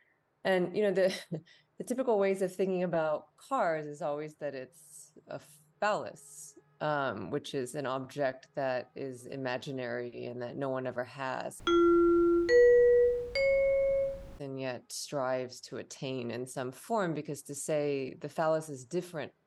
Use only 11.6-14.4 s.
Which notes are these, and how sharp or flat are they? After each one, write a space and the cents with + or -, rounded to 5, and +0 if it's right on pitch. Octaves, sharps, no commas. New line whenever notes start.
F4 -30
B4 -35
C#5 -25